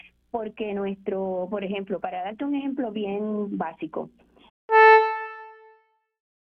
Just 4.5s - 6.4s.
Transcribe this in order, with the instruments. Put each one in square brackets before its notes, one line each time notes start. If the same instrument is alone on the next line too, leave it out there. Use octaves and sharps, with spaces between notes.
[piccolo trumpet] A4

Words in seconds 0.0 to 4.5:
porque nuestro, por ejemplo, para darte un ejemplo bien básico,